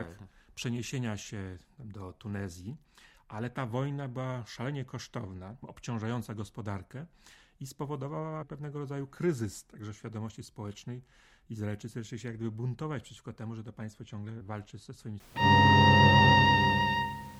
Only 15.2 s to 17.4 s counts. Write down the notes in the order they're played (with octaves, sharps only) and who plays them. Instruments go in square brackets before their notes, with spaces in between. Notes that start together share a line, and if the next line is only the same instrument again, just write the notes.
[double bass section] C#2 G2 C3 [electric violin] A#5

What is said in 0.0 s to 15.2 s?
Tak, przeniesienia się do Tunezji, ale ta wojna była szalenie kosztowna, obciążająca gospodarkę i spowodowała pewnego rodzaju kryzys także świadomości społecznej. Izraelczycy zaczęli się jak gdyby buntować przeciwko temu, że to państwo ciągle walczy ze swoimi